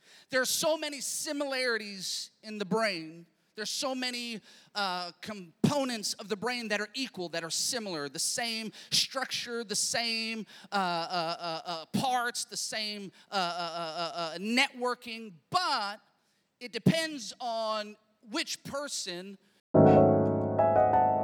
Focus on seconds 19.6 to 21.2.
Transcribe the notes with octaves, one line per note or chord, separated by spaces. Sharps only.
G#2 D#3 F#3 A3 C#4 E5
F#5
C#5 E5
E5 G#5
D#5 F#5
F#5 A5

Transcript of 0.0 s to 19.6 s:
There are so many similarities in the brain. There's so many uh, components of the brain that are equal, that are similar, the same structure, the same uh, uh, uh, uh parts, the same uh, networking, but it depends on which person